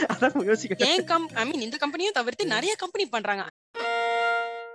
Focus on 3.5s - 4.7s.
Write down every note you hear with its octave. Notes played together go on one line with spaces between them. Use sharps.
A#4 F5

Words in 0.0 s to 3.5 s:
அதான் யோசிக்கிறேன். ஏன் கம் ஐ மீன் இந்த கம்பெனியும் தவிர்த்து நிறைய கம்பெனி பண்றாங்க.